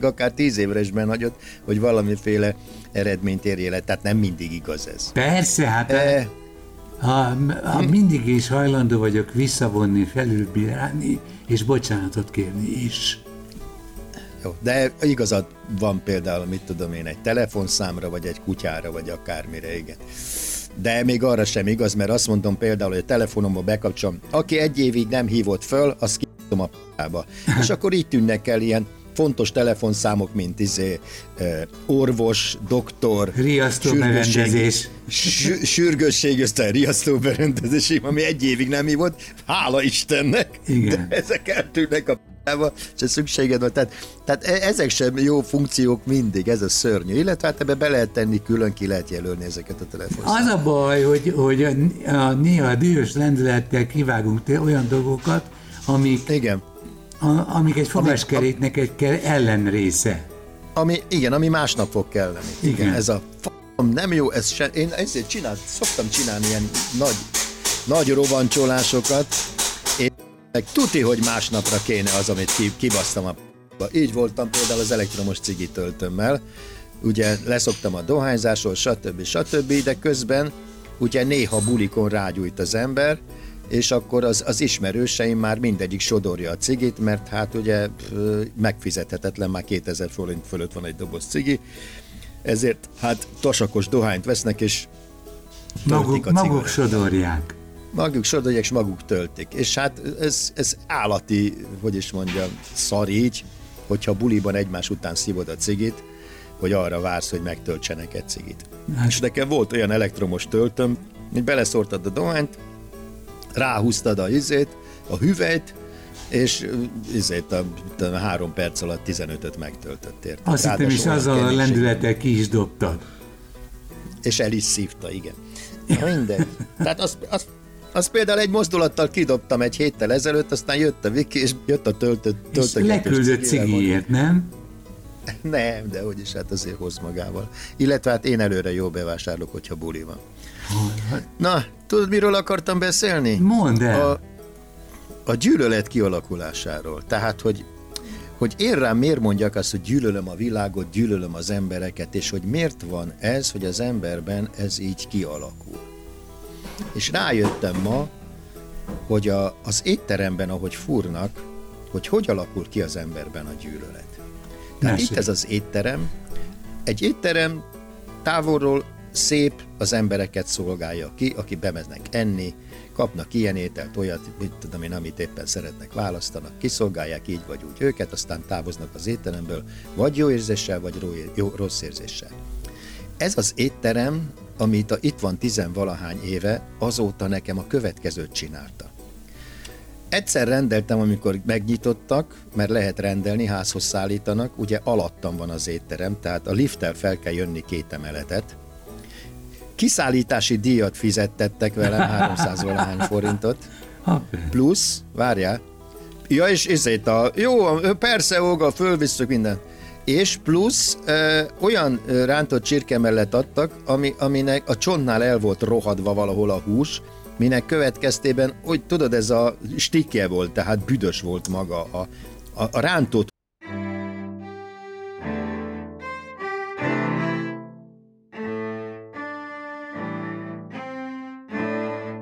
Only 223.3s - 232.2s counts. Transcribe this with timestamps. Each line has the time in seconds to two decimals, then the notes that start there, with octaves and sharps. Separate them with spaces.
223.63 G2 G3 E4
224.42 G4
225.21 E2 D3 A3
226.00 C5
226.38 G4
226.78 C3 E3 A3 D4
227.17 E4
228.36 A2 A3
229.15 D4
229.93 A2 E3 G3
230.72 C4
231.51 A2 A3 D4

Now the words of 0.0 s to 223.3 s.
akár tíz évre is hagyod, hogy valamiféle eredményt érjél el. Tehát nem mindig igaz ez. Persze, hát E, ha, ha mindig is hajlandó vagyok visszavonni, felülbírálni, és bocsánatot kérni is. Jó, de igazad van például, mit tudom én, egy telefonszámra, vagy egy kutyára, vagy akármire, igen. De még arra sem igaz, mert azt mondom például, hogy a telefonomba bekapcsolom, aki egy évig nem hívott föl, azt kiadom a p***ába. És akkor így tűnnek el ilyen fontos telefonszámok, mint izé, eh, orvos, doktor, Riasztó berendezés. sü- sürgősség, aztán riasztó berendezés, ami egy évig nem hívott, hála Istennek, Igen. de ezek eltűnnek a p***ába, se szükséged van. Tehát, tehát e- ezek sem jó funkciók mindig, ez a szörnyű. Illetve hát ebbe be lehet tenni, külön ki lehet jelölni ezeket a telefonszámokat. Az a baj, hogy, hogy a, a, néha dühös lendülettel kivágunk olyan dolgokat, amik, Igen. a, amik egy fogaskeréknek egy ellenrésze. Ami, igen, ami másnap fog kelleni. Igen. Ez a nem jó, ez se, én ezért csinált, szoktam csinálni ilyen nagy, nagy rovancsolásokat, és meg tuti, hogy másnapra kéne az, amit ki, kibasztam a p***ba. Így voltam például az elektromos cigi töltőmmel, ugye leszoktam a dohányzásról, stb. stb., de közben ugye néha bulikon rágyújt az ember, és akkor az, az ismerőseim már mindegyik sodorja a cigit, mert hát ugye megfizethetetlen, már 2000 forint fölött van egy doboz cigi, ezért hát tasakos dohányt vesznek, és maguk, a maguk sodorják. Maguk sodorják, és maguk töltik. És hát ez, ez állati, hogy is mondjam, szar így, hogyha buliban egymás után szívod a cigit, hogy arra vársz, hogy megtöltsenek egy cigit. Hát. És nekem volt olyan elektromos töltöm, hogy beleszórtad a dohányt, ráhúztad a izét, a hüvelyt, és izét a, a három perc alatt 15-öt megtöltött Azt hittem is azzal a lendülettel ki is dobtad. És el is szívta, igen. Minden. Tehát az, az, az például egy mozdulattal kidobtam egy héttel ezelőtt, aztán jött a Viki, és jött a töltött És leküldött cigiért, nem? Nem, de hogy is hát azért hoz magával. Illetve hát én előre jó bevásárlok, hogyha buli van. Na, tudod, miről akartam beszélni? Mondd el. A, a gyűlölet kialakulásáról. Tehát, hogy, hogy én rám miért mondjak azt, hogy gyűlölöm a világot, gyűlölöm az embereket, és hogy miért van ez, hogy az emberben ez így kialakul. És rájöttem ma, hogy a, az étteremben, ahogy furnak, hogy hogy alakul ki az emberben a gyűlölet. Tehát Mesélj. itt ez az étterem. Egy étterem távolról szép, az embereket szolgálja ki, aki bemeznek enni, kapnak ilyen ételt, olyat, mit tudom én, amit éppen szeretnek, választanak, kiszolgálják így vagy úgy őket, aztán távoznak az étteremből, vagy jó érzéssel, vagy jó, rossz érzéssel. Ez az étterem, amit a, itt van tizenvalahány éve, azóta nekem a következőt csinálta. Egyszer rendeltem, amikor megnyitottak, mert lehet rendelni, házhoz szállítanak, ugye alattam van az étterem, tehát a lifttel fel kell jönni két emeletet, kiszállítási díjat fizettettek velem, 300 valahány forintot, plusz, várjál, ja és ezért a, jó, persze, Óga, fölvisszük minden. És plusz ö, olyan rántott csirke mellett adtak, ami, aminek a csontnál el volt rohadva valahol a hús, minek következtében, hogy tudod, ez a stikje volt, tehát büdös volt maga a, a, a rántott